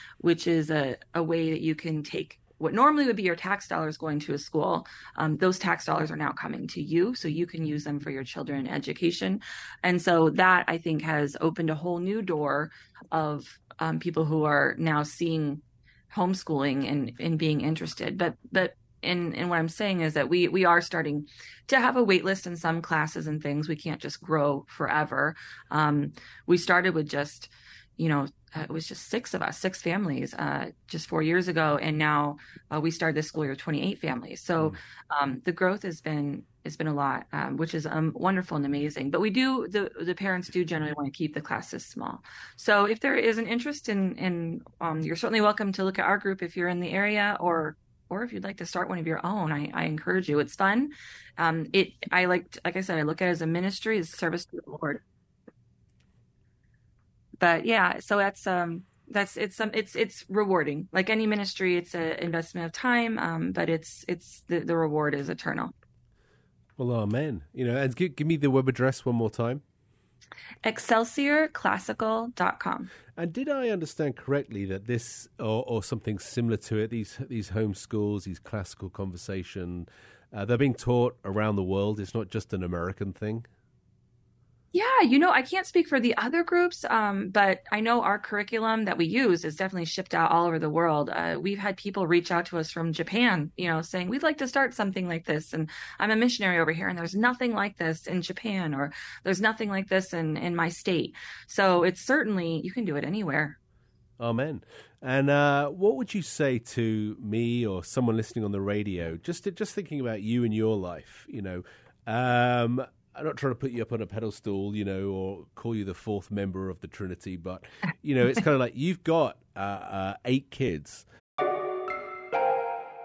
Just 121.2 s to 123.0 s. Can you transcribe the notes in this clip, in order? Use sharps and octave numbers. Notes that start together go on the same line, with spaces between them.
F#4 G#4 D5 D#5 F#5 D6
E6 C7
A#4 C5 F5 G5 G#5 A#5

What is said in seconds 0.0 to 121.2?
which is a, a way that you can take what normally would be your tax dollars going to a school, um, those tax dollars are now coming to you, so you can use them for your children education. And so that I think has opened a whole new door of um, people who are now seeing homeschooling and, and being interested. But but and and what I'm saying is that we we are starting to have a wait list in some classes and things. We can't just grow forever. Um, we started with just you know uh, it was just six of us, six families, uh, just four years ago, and now uh, we started this school year with 28 families. So hmm. um, the growth has been has been a lot, um, which is um, wonderful and amazing. But we do the the parents do generally want to keep the classes small. So if there is an interest in in um, you're certainly welcome to look at our group if you're in the area or or if you'd like to start one of your own, I, I encourage you. It's fun. Um, it I like like I said, I look at it as a ministry, as service to the Lord but yeah, so that's um that's it's um it's it's rewarding. Like any ministry, it's an investment of time, um, but it's it's the, the reward is eternal. Well, amen. You know, and give, give me the web address one more time. ExcelsiorClassical.com. And did I understand correctly that this, or, or something similar to it, these these home schools, these classical conversation, uh, they're being taught around the world. It's not just an American thing. Yeah, you know, I can't speak for the other groups, um, but I know our curriculum that we use is definitely shipped out all over the world. Uh, we've had people reach out to us from Japan, you know, saying we'd like to start something like this, and I'm a missionary over here, and there's nothing like this in Japan, or there's nothing like this in in my state. So it's certainly you can do it anywhere. Amen. And uh, what would you say to me or someone listening on the radio, just just thinking about you and your life? You know, um, I'm not trying to put you up on a pedestal, you know, or call you the fourth member of the Trinity, but you know, it's kind of like you've got uh, uh, eight kids,